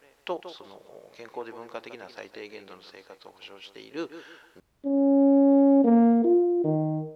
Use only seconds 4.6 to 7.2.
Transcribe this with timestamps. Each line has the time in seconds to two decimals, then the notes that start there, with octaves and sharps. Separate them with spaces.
4.85 C#4
5.84 A#3
6.24 F4
6.64 D#3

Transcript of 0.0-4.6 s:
とその健康で文化的な最低限度の生活を保障している